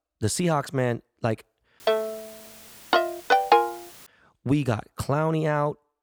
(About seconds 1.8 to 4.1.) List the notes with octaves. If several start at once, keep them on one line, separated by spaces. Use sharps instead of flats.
A3 A4 E5
F4 D#5 E5
B4 D5 G5
F4 A#4 G#5